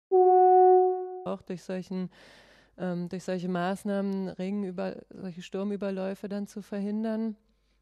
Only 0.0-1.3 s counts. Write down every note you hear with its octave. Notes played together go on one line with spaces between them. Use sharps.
F#4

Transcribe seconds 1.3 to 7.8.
auch durch solchen ähm, durch solche Maßnahmen Regenüber, solche Sturmüberläufe dann zu verhindern.